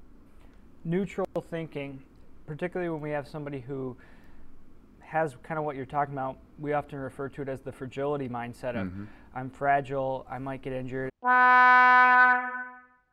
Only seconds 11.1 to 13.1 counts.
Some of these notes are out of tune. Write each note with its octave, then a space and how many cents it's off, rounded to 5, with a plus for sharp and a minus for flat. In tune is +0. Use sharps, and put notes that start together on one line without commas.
B3 +25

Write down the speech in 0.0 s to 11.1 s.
Neutral thinking, particularly when we have somebody who has kind of what you're talking about. We often refer to it as the fragility mindset of mm-hmm. I'm fragile, I might get injured.